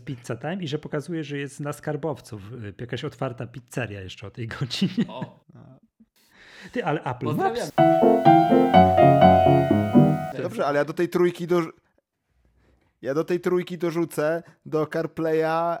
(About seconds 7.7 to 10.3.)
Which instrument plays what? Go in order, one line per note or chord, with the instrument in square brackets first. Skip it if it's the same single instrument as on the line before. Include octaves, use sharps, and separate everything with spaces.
[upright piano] E3 [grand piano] E5 F#5
[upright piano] A3 C4 F4 A#4
[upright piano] E3 [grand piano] F5 G5
[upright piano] A3 C4 F4 A#4
[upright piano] F#2 [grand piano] E5 F#5
[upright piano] C#3 F3 [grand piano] D#5 F5
[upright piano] F#2 [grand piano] E5 F#5
[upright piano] C#3 F3
G#2
D#3 G3 B3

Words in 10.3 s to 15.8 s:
Dobrze, ale ja do tej trójki do... Ja do tej trójki dorzucę do CarPlaya,